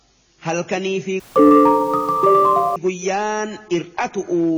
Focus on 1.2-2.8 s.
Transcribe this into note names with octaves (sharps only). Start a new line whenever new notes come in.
D4 A4 C5 D6
D6
A#5
D#6
D6
G4 D5 D6
D6
C6
F5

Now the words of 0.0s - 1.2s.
هل كني في